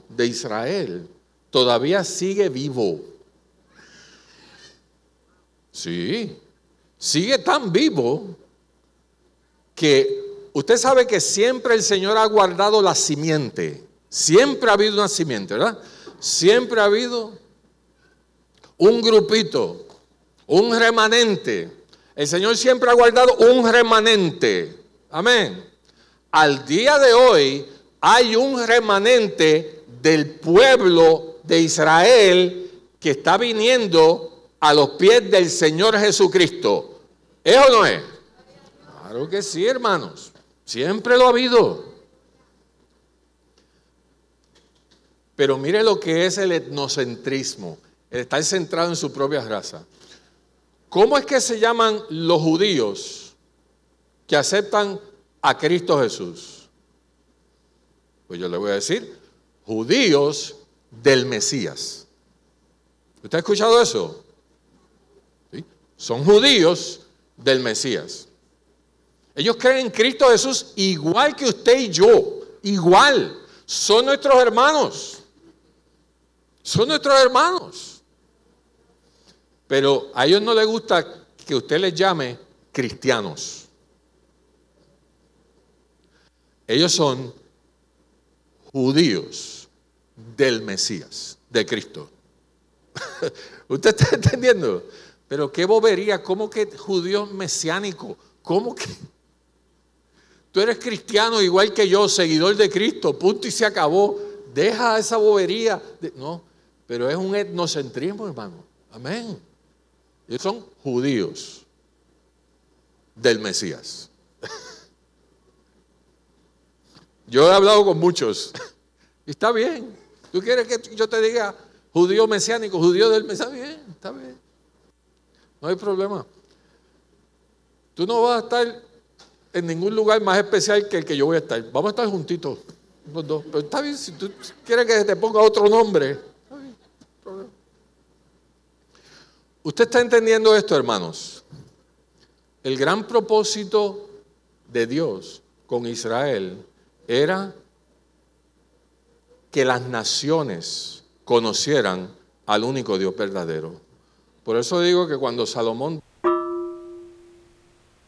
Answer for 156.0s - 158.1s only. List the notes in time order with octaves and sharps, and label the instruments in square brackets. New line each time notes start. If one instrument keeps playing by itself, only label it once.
[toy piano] F4 D#5 B5 D6 E6